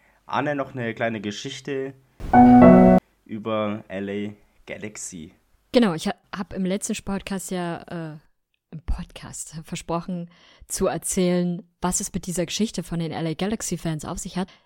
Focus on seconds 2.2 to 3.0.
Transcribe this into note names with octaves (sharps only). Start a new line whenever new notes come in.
B2 F#5
F#3 E5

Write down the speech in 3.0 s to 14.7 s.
über LA Galaxy. Genau, ich habe im letzten Podcast ja äh, im Podcast versprochen zu erzählen, was es mit dieser Geschichte von den LA Galaxy Fans auf sich hat.